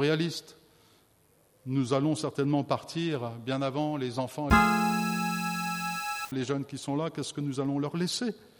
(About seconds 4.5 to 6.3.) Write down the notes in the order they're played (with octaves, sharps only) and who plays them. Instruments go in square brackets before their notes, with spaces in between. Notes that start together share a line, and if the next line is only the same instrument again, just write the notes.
[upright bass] F3 A3 [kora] F4 G#4 [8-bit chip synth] G#5 E6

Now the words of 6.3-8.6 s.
et les jeunes qui sont là, qu'est-ce que nous allons leur laisser?